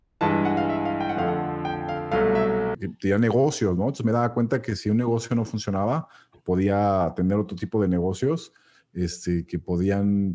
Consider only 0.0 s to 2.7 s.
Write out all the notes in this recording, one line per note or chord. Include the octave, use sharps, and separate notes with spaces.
G2 E3 G#3 A5
F#5
F5
E5
F5
G5
F#5
F2 D3 F3 A3 F5
F#5
G5
F5
C2 B2 F#3 A3 F5
E5